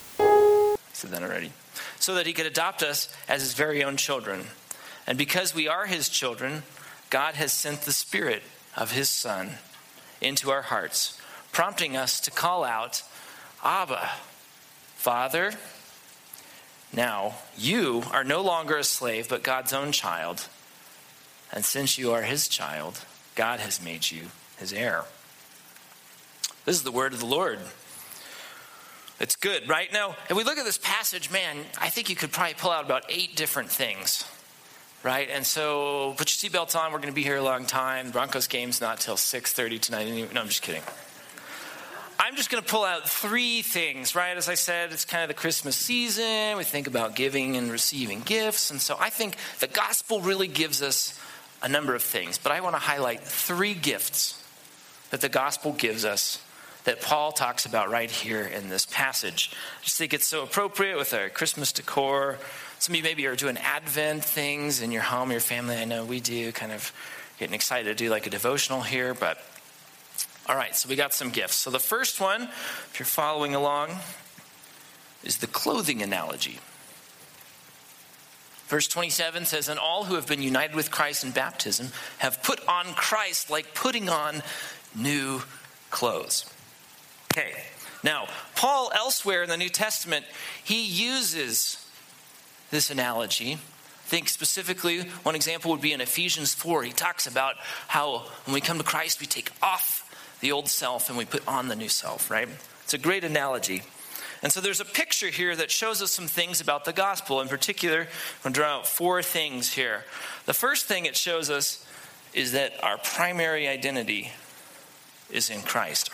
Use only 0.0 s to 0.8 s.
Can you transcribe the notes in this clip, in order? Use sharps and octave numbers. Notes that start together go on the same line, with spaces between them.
G#4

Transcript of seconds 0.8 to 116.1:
said that already, so that he could adopt us as his very own children. And because we are his children, God has sent the Spirit of his Son into our hearts, prompting us to call out, Abba, Father. Now, you are no longer a slave, but God's own child. And since you are his child, God has made you his heir. This is the word of the Lord. It's good, right? Now, if we look at this passage, man, I think you could probably pull out about eight different things, right? And so put your seatbelts on. We're going to be here a long time. Broncos game's not till 6.30 tonight. No, I'm just kidding. I'm just going to pull out three things, right? As I said, it's kind of the Christmas season. We think about giving and receiving gifts. And so I think the gospel really gives us a number of things, but I want to highlight three gifts that the gospel gives us that Paul talks about right here in this passage. I just think it's so appropriate with our Christmas decor, Some of you maybe are doing Advent things in your home, your family. I know we do, kind of getting excited to do like a devotional here, but all right, so we got some gifts. So the first one, if you're following along, is the clothing analogy. Verse 27 says, And all who have been united with Christ in baptism have put on Christ like putting on new clothes. Okay, now, Paul elsewhere in the New Testament, he uses this analogy. Think specifically, one example would be in Ephesians 4. He talks about how when we come to Christ, we take off the old self and we put on the new self, right? It's a great analogy. And so there's a picture here that shows us some things about the gospel. In particular, I'm going to draw out four things here. The first thing it shows us is that our primary identity is in Christ.